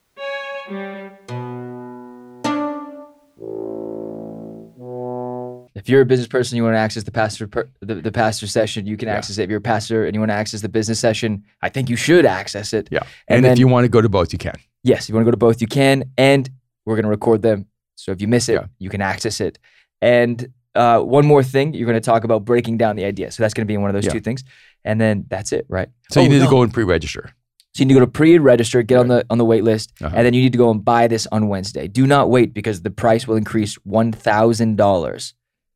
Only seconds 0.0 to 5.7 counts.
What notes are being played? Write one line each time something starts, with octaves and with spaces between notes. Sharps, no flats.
C#5 G#5
G3
B2
C#4 D4
A1
B2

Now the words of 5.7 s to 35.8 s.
If you're a business person, you want to access the pastor per, the, the pastor session, you can Yeah. access it. If you're a pastor and you want to access the business session, I think you should access it. Yeah. And, And, then, if you want to go to both, you can. yes, if you want to go to both, you can, and we're going to record them. So if you miss it, Yeah. you can access it. And uh, one more thing, you're going to talk about breaking down the idea. So that's going to be one of those Yeah. two things, and then that's it, right? So Oh, you need no. to go and pre-register. So you need to go to pre-register, get on the on the wait list, Uh-huh. and then you need to go and buy this on Wednesday. Do not wait because the price will increase one thousand dollars